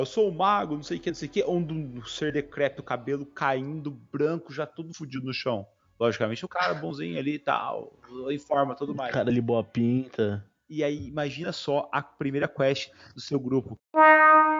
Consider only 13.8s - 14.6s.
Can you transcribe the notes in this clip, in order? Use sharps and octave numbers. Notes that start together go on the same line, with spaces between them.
D#4